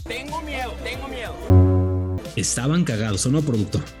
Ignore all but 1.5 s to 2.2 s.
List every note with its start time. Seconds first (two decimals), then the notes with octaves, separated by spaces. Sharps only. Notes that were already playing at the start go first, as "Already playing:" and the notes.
Already playing: F#2